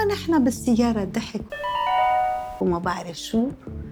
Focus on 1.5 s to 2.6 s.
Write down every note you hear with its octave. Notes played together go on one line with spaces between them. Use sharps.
D5
B5
A#5
F#5
D#5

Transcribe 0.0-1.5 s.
نحن بالسيارة ضحك